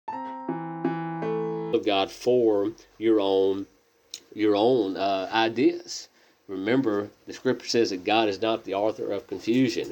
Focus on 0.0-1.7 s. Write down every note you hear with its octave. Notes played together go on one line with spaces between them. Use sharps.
A5
C4 A#5
E3
E3
A3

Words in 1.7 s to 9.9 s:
of God for your own your own uh, ideas. Remember, the scripture says that God is not the author of confusion.